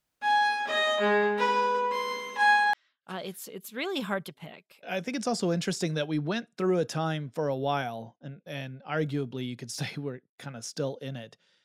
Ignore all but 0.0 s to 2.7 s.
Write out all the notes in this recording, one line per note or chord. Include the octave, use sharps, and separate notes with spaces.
G#5
D#5
G#3
B4
C6
G#5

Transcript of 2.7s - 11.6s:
uh, it's it's really hard to pick. I think it's also interesting that we went through a time for a while, and and arguably you could say we're kind of still in it,